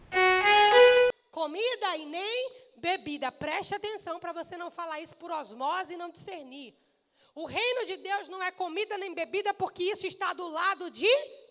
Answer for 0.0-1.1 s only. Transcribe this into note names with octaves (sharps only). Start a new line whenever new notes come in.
F#4
G#4
B4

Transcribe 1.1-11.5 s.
comida e nem bebida. Preste atenção para você não falar isso por osmose e não discernir. O reino de Deus não é comida nem bebida, porque isso está do lado de